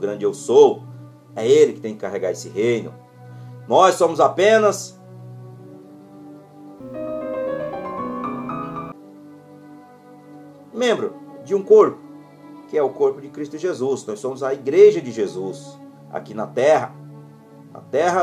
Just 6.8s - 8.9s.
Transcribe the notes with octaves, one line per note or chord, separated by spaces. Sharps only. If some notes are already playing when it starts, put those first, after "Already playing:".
Already playing: B2 C4
D#4 D#5
D#5
C4 C5
C5
D#2 C#5
D5
F#3 G5
C6
B3 C#6
C#3 D6
E3 D#6
D6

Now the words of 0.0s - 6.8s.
o grande eu sou. É Ele que tem que carregar esse reino. Nós somos apenas